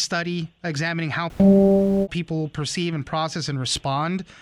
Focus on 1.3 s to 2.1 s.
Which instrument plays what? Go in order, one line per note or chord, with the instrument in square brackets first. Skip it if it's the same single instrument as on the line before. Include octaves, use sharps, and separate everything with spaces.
[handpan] G3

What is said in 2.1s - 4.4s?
people perceive and process and respond